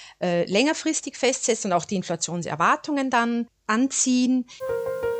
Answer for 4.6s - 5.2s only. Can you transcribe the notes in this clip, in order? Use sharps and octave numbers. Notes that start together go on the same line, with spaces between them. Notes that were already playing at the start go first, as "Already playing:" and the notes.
Already playing: C5
A#4
C5
A#4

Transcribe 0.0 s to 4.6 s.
äh, längerfristig festsetzt und auch die Inflationserwartungen dann anziehen,